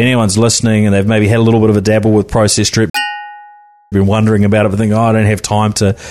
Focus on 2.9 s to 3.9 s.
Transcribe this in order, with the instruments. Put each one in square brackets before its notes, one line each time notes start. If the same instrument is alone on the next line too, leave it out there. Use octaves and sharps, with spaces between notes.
[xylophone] G#5 F#6 A#6 F7 F#7